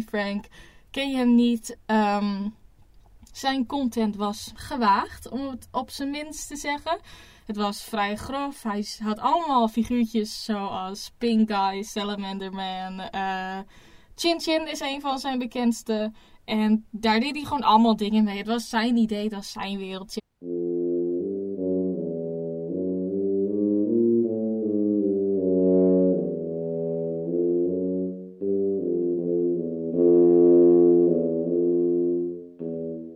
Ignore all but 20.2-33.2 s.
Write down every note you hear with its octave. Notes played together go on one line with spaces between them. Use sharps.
F2
G2
F#2
E2
F#2
G2
G#2
A#2
A2
G#2
G2
F#2
E2
F2
F#2
G2
F2
F2
E2
F2
E2
F2
E2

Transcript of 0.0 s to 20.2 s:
Frank. Ken je hem niet? Um, zijn content was gewaagd, om het op zijn minst te zeggen. Het was vrij grof. Hij had allemaal figuurtjes zoals Pink Guy, Salamander Man. Uh, Chin Chin is een van zijn bekendste. En daar deed hij gewoon allemaal dingen mee. Het was zijn idee, het was zijn wereldje.